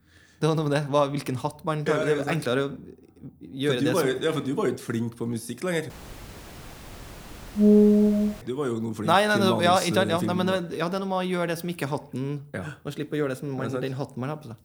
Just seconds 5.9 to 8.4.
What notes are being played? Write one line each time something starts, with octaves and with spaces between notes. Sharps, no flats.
G#3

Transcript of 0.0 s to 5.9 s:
Det var noe med det. Hva, hvilken hatt man tar. Det er enklere å gjøre det som ja, for du var jo ikke flink på musikk lenger.